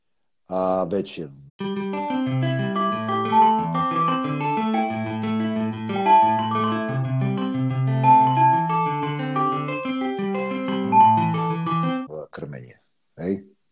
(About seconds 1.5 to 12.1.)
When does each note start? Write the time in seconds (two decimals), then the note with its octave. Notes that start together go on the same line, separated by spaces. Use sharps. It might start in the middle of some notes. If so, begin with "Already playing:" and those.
1.60 G3
1.77 G3
1.93 D4
2.10 C4
2.26 C3
2.43 E4
2.59 G3
2.76 E4 D6
2.92 A2
3.08 G4 D6
3.25 A3
3.32 A5
3.41 A3 C6
3.59 E2
3.74 C4 D6
3.91 E3 D6
4.08 C4 C6
4.24 D3
4.41 A4
4.57 A3
4.74 E4 G5
4.90 A2
5.06 A2
5.23 A3
5.40 E4
5.56 A2
5.73 A2
5.89 G3
5.96 G5
6.06 E4 A5
6.22 A2
6.39 A2 C6
6.51 A3 D6
6.64 C6
6.72 E4
6.89 C3
7.05 C3
7.21 G3
7.37 C4 C6
7.54 C3
7.70 C3
7.87 A3
8.03 C4 A5
8.20 C3
8.27 C6
8.37 E4 A5
8.53 E3
8.69 A4 D6
8.86 D3
9.03 D3 C6
9.19 C4
9.36 G4 D6
9.52 D3
9.68 C5
9.85 C4
10.01 G4
10.19 G3
10.35 C5
10.51 C4
10.68 G3 C6
10.84 A2
10.92 A5
11.00 A2 C6
11.17 E3
11.34 A4 D6
11.50 E3
11.66 E3 D6
11.83 C4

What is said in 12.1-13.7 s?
krmenie. Hej?